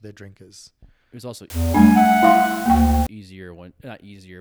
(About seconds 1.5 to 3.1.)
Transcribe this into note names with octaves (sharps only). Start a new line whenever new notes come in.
E2
G3 A3 D4 G#5
E5 F#5
E4 F5 C6
D2 A#3 G5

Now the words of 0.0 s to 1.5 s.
their drinkers. It was also